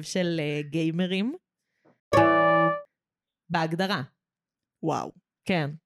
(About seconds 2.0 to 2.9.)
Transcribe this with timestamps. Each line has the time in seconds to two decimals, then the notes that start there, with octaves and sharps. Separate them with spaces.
2.13 E3 C#5 D5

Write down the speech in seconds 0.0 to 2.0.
של גיימרים,